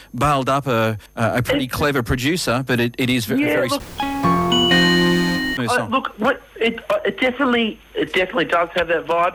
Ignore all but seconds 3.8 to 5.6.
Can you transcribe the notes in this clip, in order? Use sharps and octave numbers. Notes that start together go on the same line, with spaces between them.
C#4 G#5
F1 F3 C#6
B3 F#7
F3 C4 D#4 F#5 A#6